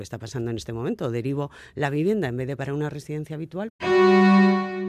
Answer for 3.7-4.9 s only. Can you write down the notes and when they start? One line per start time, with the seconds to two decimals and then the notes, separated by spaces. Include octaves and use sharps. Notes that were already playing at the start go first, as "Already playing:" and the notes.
3.82 G3 F#4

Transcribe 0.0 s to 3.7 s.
está pasando en este momento, derivo la vivienda en vez de para una residencia habitual